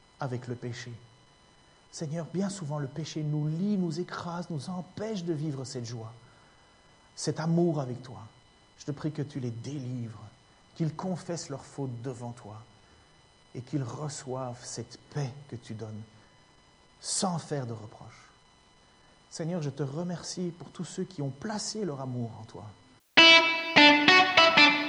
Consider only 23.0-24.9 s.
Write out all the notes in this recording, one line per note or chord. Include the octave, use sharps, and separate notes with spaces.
E4
D4
F#4
E4
D4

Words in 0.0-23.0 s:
avec le péché. Seigneur, bien souvent le péché nous lie, nous écrase, nous empêche de vivre cette joie, cet amour avec toi. Je te prie que tu les délivres, qu'ils confessent leurs fautes devant toi et qu'ils reçoivent cette paix que tu donnes sans faire de reproches. Seigneur, je te remercie pour tous ceux qui ont placé leur amour en toi.